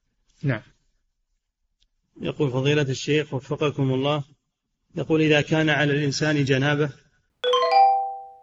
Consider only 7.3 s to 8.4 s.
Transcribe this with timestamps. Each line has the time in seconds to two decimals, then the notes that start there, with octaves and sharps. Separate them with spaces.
7.44 B4
7.53 C6
7.62 E5
7.71 G5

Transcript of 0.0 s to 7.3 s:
نعم. يقول فضيلة الشيخ وفقكم الله يقول إذا كان على الإنسان جنابة